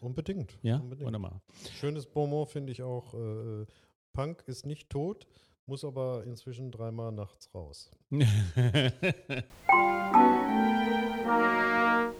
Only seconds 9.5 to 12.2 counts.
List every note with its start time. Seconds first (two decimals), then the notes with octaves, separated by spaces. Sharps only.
9.69 G3 F4 F5 G5 C6
10.14 B3 C#4 D#4 F#4 A5 E6
10.47 A3 B3 A#4 G5
11.26 F#3 A#3 D#4 A#4